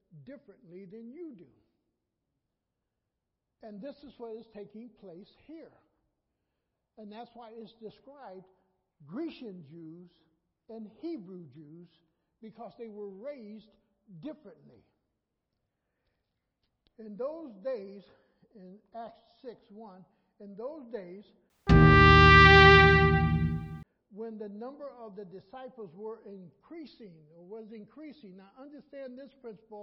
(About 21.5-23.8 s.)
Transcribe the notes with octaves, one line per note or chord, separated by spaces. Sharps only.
A1 D#2 G4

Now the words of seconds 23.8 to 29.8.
when the number of the disciples were increasing or was increasing, now understand this principle